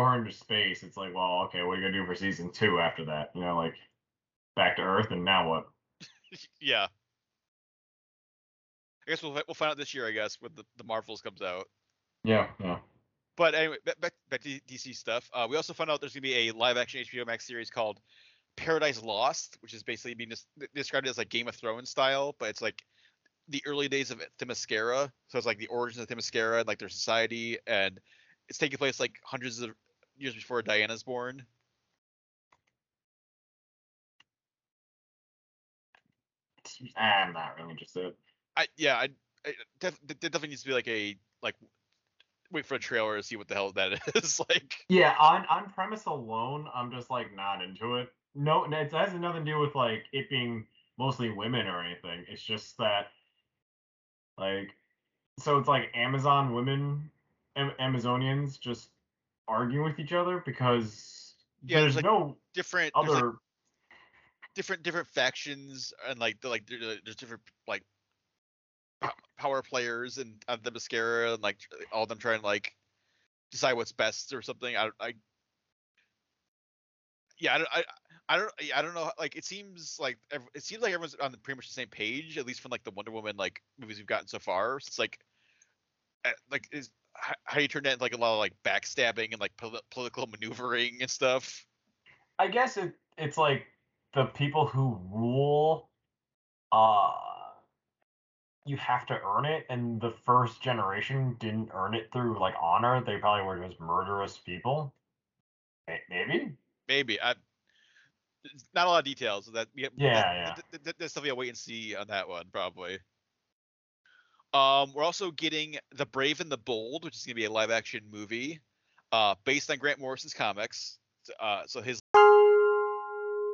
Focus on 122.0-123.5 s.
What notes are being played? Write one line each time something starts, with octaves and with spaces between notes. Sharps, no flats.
G#4 C6 F6